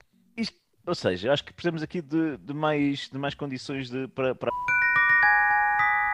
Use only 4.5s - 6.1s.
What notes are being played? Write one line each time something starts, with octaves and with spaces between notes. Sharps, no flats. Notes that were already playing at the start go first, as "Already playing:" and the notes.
Already playing: B5
F#6 D7
A#6
D6 A#6
A#6
G#5 G#6
G#5
D#6 B6